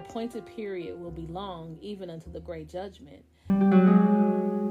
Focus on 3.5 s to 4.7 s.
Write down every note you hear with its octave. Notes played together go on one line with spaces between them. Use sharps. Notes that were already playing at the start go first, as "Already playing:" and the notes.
Already playing: G3
G4
F#3 F#4
G#3 G#4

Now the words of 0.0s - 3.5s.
appointed period will be long, even unto the great judgment.